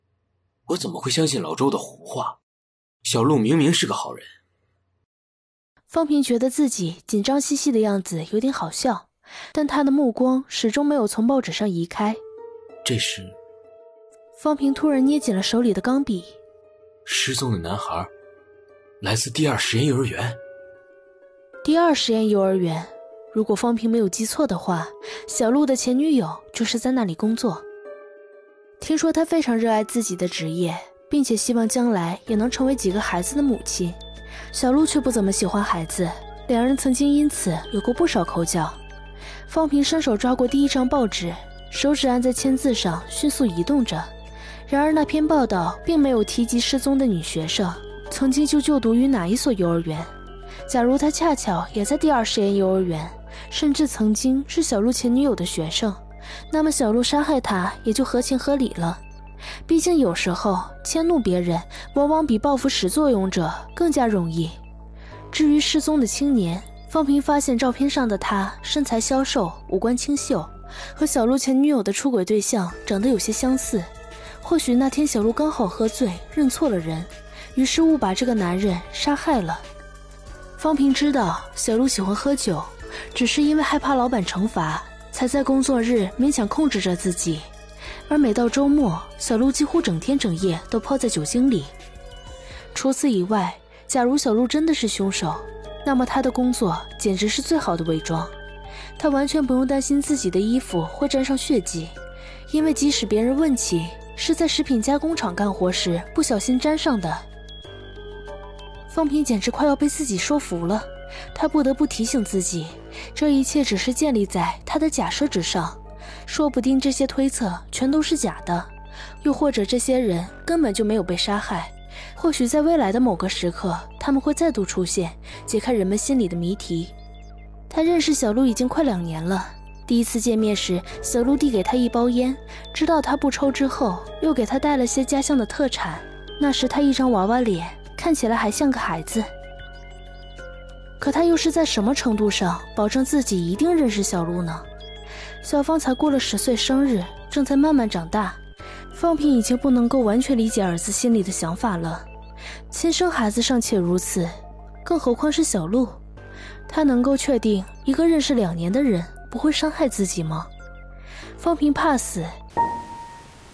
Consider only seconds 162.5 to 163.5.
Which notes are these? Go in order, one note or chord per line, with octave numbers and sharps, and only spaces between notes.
A#5